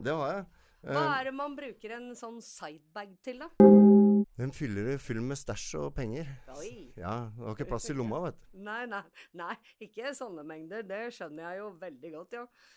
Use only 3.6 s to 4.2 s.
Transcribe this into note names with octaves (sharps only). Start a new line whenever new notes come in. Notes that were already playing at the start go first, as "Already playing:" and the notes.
Already playing: G#3 D#4 G4 C5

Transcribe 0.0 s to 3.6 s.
Det har jeg. Hva Eh, er det man bruker en sånn sidebag til, da?